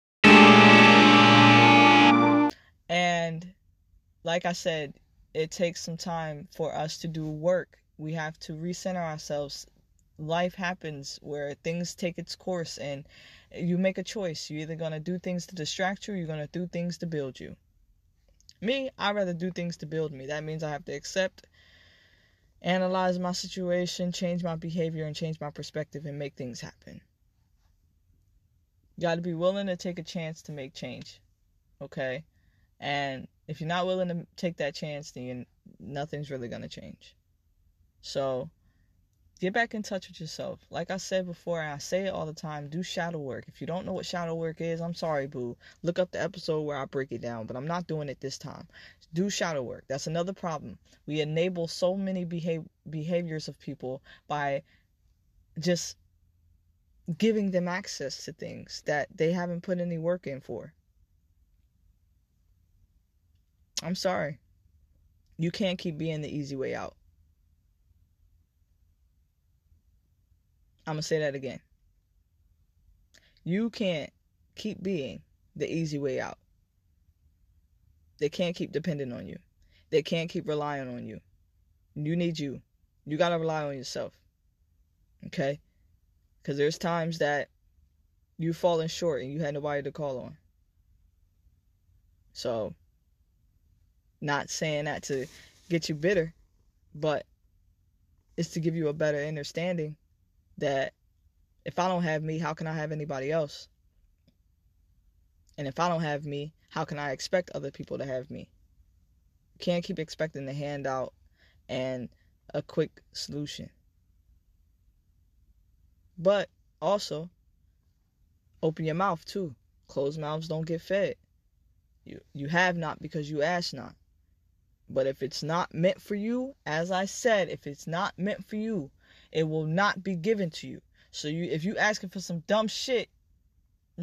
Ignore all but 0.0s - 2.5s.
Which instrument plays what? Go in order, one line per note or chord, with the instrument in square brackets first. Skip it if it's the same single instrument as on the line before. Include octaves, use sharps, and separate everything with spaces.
[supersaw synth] A#2 D6 [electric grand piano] G#3 A3 G4 [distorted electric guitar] C#4 A4 [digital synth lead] D4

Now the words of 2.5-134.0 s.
And like I said, it takes some time for us to do work. We have to recenter ourselves. Life happens where things take its course and you make a choice. You're either going to do things to distract you you're going to do things to build you. Me, i rather do things to build me. That means I have to accept, analyze my situation, change my behavior, and change my perspective and make things happen. You got to be willing to take a chance to make change. Okay? And if you're not willing to take that chance, then nothing's really going to change. So get back in touch with yourself. Like I said before, and I say it all the time, do shadow work. If you don't know what shadow work is, I'm sorry, boo. Look up the episode where I break it down, but I'm not doing it this time. Do shadow work. That's another problem. We enable so many behave- behaviors of people by just giving them access to things that they haven't put any work in for. I'm sorry. You can't keep being the easy way out. I'm going to say that again. You can't keep being the easy way out. They can't keep depending on you. They can't keep relying on you. You need you. You got to rely on yourself. Okay? Because there's times that you've fallen short and you had nobody to call on. So, not saying that to get you bitter, but it's to give you a better understanding that if I don't have me, how can I have anybody else? And if I don't have me, how can I expect other people to have me? can't keep expecting the handout and a quick solution. But also, open your mouth too. Closed mouths don't get fed. You you have not because you ask not. But if it's not meant for you, as I said, if it's not meant for you, it will not be given to you. So you if you asking for some dumb shit, I'm